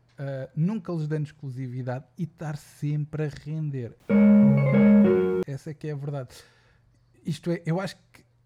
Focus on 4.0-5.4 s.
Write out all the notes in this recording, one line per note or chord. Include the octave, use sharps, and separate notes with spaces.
G#3 A#4 C#5
C#3
C#5
C5
G#3 A#4 C#5
F#3 F#4 A#4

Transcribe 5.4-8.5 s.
Essa é que é a verdade. Isto é, eu acho que